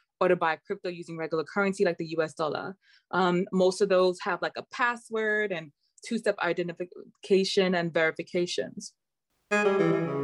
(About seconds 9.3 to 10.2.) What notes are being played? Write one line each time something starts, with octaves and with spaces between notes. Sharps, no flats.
G#3
G3
E3
E3
C#3